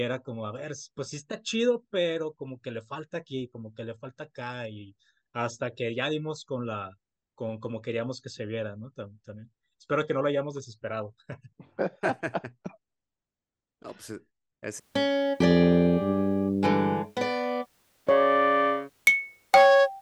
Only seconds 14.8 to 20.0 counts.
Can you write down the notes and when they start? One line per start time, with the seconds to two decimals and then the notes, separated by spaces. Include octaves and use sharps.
14.95 C#4
15.40 F2 G4 G#4 D5
16.01 G2
16.63 D3 E3 G#3
17.17 B3 D5
18.09 C#3 C#5 D5
19.07 C#7
19.54 C#5 G5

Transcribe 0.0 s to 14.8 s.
era como, a ver, pues sí está chido, pero como que le falta aquí, como que le falta acá, y hasta que ya dimos con la, con como queríamos que se viera, ¿no? Tam- También. Espero que no lo hayamos desesperado. No, pues eh, es-